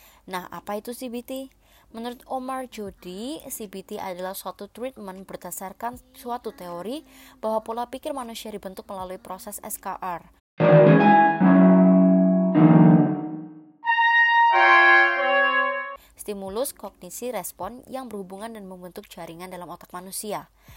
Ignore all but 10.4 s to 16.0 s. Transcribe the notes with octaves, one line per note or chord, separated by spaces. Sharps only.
D#3 E3 F#4 A#4 C5 D5
E3 G#3 C#4 G#4
E4 G#5
F#3 C#4 E4
D3 E3 F#3 A#3 C4 D#4
A#5
F4 C#5 E5 G5 C6
C4 C#5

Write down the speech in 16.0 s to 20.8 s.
stimulus kognisi respon yang berhubungan dan membentuk jaringan dalam otak manusia.